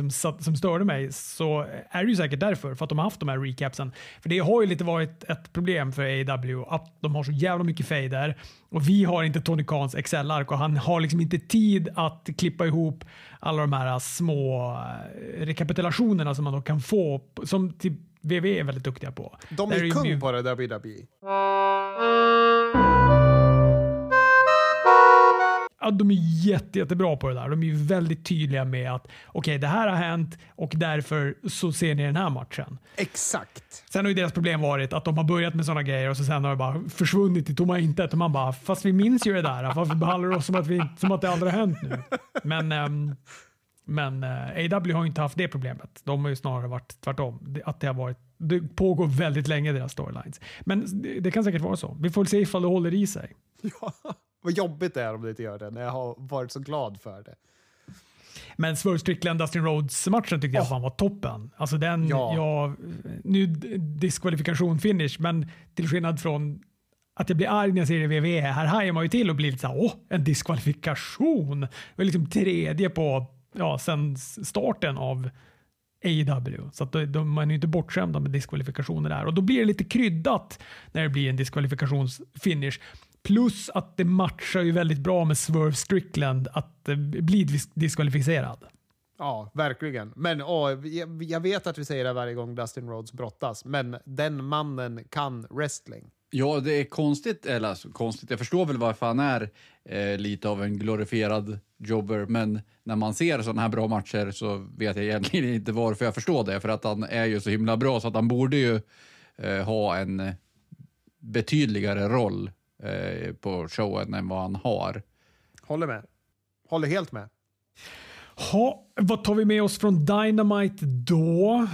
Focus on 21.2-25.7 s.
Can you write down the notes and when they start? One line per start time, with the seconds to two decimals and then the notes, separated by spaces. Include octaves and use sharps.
21.25 G3
21.99 A#3
22.74 C2 B4
23.09 D5
24.11 C5
24.47 D#5 E6
24.85 F#4 A#4 B4
25.39 F#5